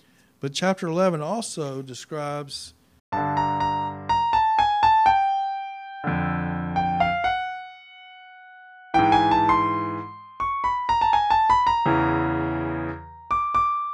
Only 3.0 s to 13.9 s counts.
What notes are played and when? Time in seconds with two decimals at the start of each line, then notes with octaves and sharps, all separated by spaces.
3.12 G2 D3 A5
3.37 A#5
3.60 A#5
4.09 A#5
4.33 A5
4.59 G#5
4.83 A5
5.06 G5
6.04 F2 D3
6.76 G5
7.00 F5
7.24 F#5
8.94 G#2 E3 G5
9.12 G#5
9.31 A5
9.49 C6
10.40 C#6
10.64 B5
10.89 A#5
11.01 A5
11.13 G#5
11.30 A5
11.50 B5
11.67 A#5
11.86 E2 C#3 E3
13.31 D6
13.55 D6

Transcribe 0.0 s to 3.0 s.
But chapter 11 also describes